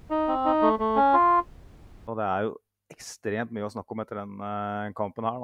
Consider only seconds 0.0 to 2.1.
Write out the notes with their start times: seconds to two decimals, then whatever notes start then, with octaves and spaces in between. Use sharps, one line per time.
0.10 D#4
0.28 C4
0.45 D#4
0.62 A3
0.79 A3
0.96 C#4
1.14 F4